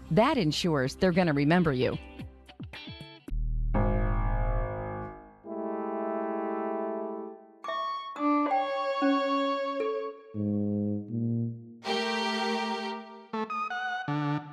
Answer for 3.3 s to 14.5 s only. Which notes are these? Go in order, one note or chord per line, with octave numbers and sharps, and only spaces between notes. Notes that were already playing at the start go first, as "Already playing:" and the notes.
D#1
G#1
G#3 A3 E4 G4
E5 C#6 D6
D4 D#6
C#5 G5
C#4
A4
G#2
A#2
A3 G4 A#4
A3
D#6
F#5
D3